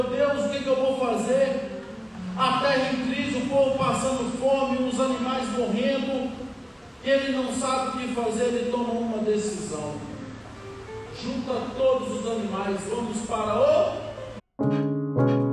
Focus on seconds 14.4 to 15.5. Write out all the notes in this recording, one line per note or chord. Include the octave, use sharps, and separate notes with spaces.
D3 G#3 C#4
B2 G#3 C#4